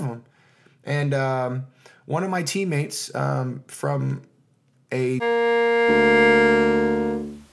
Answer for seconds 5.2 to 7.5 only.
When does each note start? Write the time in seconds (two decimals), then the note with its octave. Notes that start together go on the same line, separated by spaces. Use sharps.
5.21 A#3
5.89 D2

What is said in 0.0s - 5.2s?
them. And um, one of my teammates um, from a